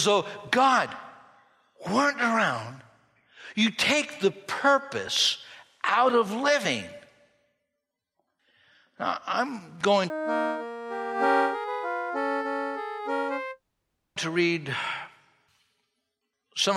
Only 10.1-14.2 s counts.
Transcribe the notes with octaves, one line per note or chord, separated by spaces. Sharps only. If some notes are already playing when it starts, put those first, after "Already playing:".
Already playing: D#4
A#3 A#4
A#3
G4
C#4 A#4
G#4
B4
F4
C#4 A4
C#4
G#4
C#4 A#4
C5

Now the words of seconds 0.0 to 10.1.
though God weren't around, you take the purpose out of living. Now, I'm going